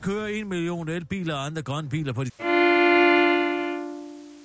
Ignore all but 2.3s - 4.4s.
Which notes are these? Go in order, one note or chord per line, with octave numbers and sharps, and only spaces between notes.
D4 F4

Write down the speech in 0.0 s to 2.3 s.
kører en million elbiler og andre grønne biler på de